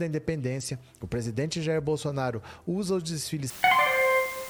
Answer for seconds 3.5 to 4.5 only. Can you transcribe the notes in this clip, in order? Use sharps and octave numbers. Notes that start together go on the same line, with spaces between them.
F#5
C6
D5
C5